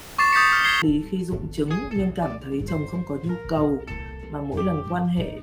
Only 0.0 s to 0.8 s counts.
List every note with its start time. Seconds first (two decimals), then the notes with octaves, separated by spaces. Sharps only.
0.18 C#6 D6 A6 C7 E7
0.33 D#6 G6 A6 B6 C#7
0.52 F6
0.64 G#6 C7 G7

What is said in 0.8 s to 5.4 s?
lý khi dụng trứng, nhưng cảm thấy chồng không có nhu cầu mà mỗi lần quan hệ